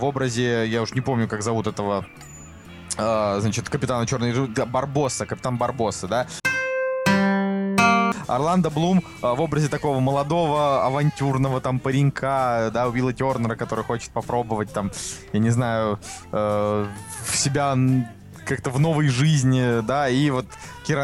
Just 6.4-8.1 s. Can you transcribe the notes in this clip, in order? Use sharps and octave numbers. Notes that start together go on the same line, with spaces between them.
C5
G3
A#3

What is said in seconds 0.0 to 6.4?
образе, я уж не помню, как зовут этого значит, капитана Черной Барбосса, капитан Барбосса, да.